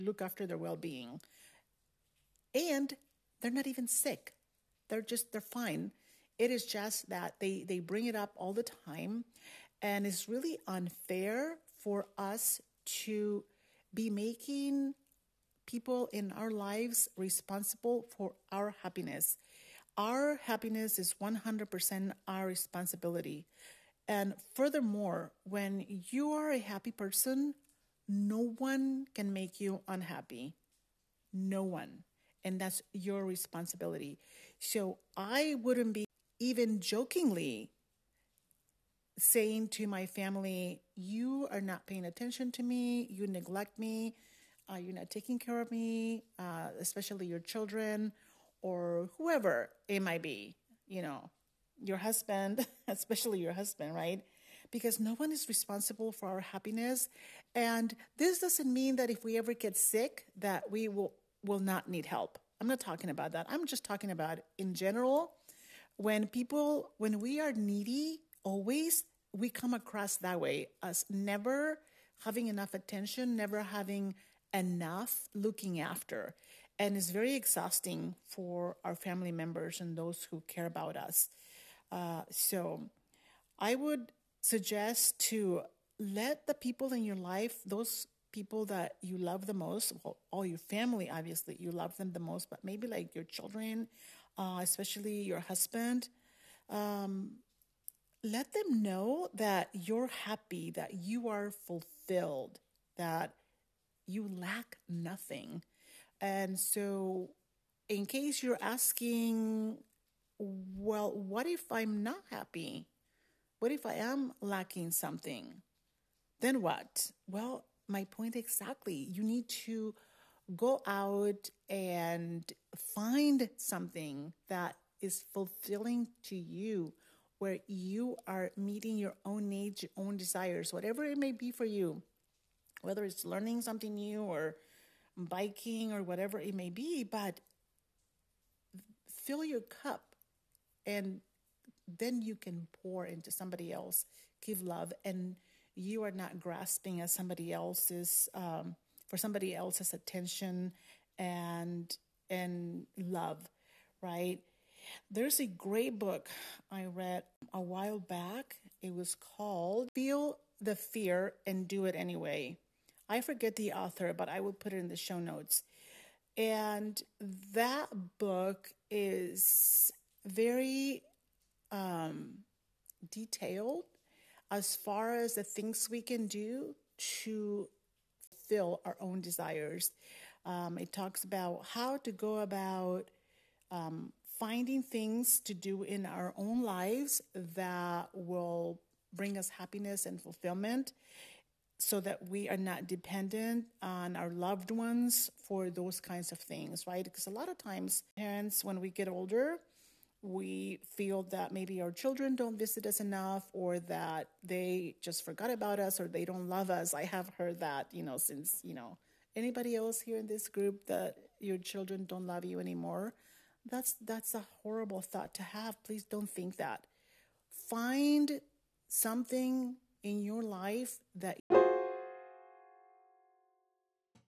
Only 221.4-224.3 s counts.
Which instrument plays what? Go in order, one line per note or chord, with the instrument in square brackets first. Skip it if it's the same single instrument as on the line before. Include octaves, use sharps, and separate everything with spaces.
[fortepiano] F4 F#4 G#4 C5